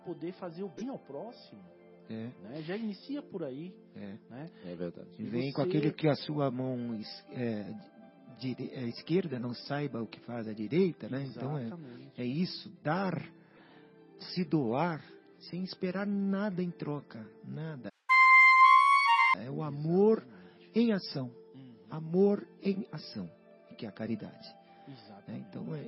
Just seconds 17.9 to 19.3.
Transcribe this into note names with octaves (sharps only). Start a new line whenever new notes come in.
C6
C#6
A#5
C6